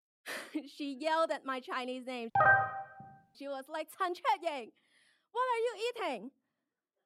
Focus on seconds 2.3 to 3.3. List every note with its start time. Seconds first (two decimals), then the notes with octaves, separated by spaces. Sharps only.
2.35 G5
2.40 D#5
2.46 G5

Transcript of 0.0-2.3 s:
she yelled at my Chinese name.